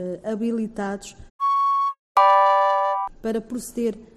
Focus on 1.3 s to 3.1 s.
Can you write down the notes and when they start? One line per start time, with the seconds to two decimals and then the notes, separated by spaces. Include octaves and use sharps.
1.41 C#6
2.17 D5 G5 B5 D6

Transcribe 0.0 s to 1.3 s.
habilitados